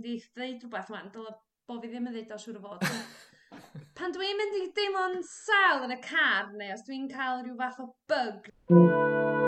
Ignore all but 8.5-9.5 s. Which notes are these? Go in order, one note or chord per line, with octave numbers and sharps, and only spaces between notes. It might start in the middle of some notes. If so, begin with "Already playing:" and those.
D3 F3 A3 E4 B4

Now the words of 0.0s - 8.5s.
mynd i ddeud rhywbeth yma, dyla bod fi ddim yn ddeud o siwr o fod. pan dwi'n mynd i deimlo'n sal yn y car, neu os dwi'n cael rhyw fath o bug